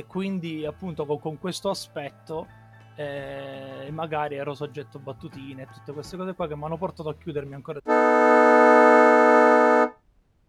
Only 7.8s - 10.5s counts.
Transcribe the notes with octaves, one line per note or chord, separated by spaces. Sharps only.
B3 D#4 A4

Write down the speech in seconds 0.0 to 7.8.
e quindi appunto con, con questo aspetto e magari ero soggetto a battutine e tutte queste cose qua che mi hanno portato a chiudermi ancora